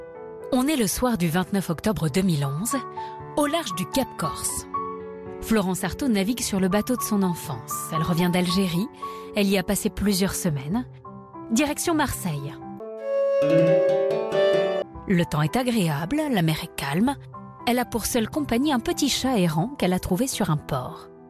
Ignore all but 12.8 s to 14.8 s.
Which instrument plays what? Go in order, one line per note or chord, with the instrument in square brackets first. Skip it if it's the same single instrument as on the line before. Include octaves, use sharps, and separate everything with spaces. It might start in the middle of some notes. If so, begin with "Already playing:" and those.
Already playing: [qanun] A3
[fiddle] C#5
[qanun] D3
E3
F#3
G3
G3
A3
[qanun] G3 [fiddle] D5
[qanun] F#3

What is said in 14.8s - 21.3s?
Le temps est agréable, la mer est calme. Elle a pour seule compagnie un petit chat errant qu'elle a trouvé sur un port.